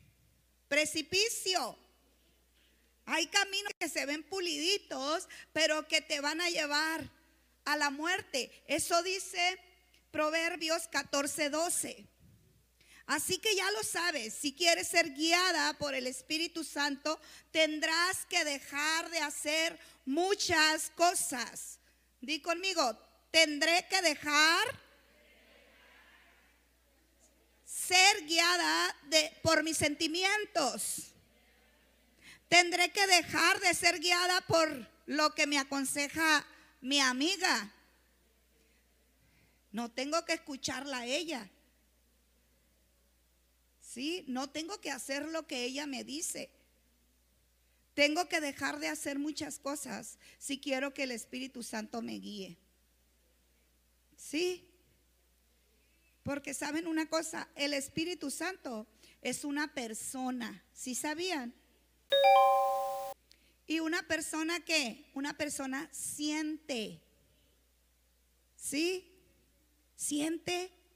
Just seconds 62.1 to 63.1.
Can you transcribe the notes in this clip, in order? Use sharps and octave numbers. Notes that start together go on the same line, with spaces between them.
C#5
G5
C6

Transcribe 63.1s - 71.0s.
Y una persona que, una persona siente. ¿Sí? ¿Siente?